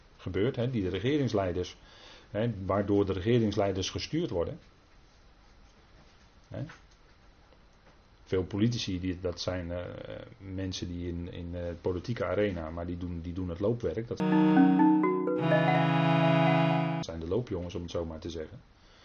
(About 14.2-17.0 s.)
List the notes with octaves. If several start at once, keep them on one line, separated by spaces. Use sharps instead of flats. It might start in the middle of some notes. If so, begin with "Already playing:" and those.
Already playing: D#3 F#3
D#4
C#4
D#4
F#4
B4
C#3 E3
D#5
F#5
E5
E5
F#5
F#5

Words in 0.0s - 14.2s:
gebeurt, hè, die de regeringsleiders, hè, waardoor de regeringsleiders gestuurd worden. Hè. Veel politici, die, dat zijn uh, mensen die in, in de politieke arena, maar die doen, die doen het loopwerk, dat